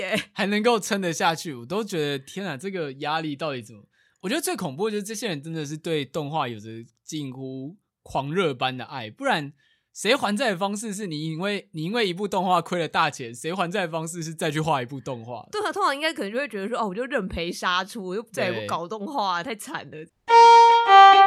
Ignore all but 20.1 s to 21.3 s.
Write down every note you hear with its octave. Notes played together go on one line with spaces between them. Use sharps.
A#4
G4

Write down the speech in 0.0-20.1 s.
哎，还能够撑得下去？我都觉得天啊，这个压力到底怎么？我觉得最恐怖的就是这些人真的是对动画有着近乎狂热般的爱，不然。谁还债的方式是你因为你因为一部动画亏了大钱，谁还债的方式是再去画一部动画？对啊，通常应该可能就会觉得说，哦，我就认赔杀出，我就再也不搞动画，太惨了。